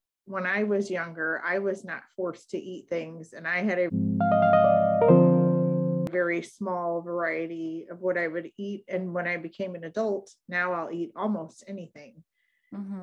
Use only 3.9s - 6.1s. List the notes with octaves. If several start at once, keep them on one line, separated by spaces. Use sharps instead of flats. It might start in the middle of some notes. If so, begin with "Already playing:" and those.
Already playing: G#2 F3 G#3 C4
F5
D#5
F5
D#5
D5
A#4
D3 F3 C4 C5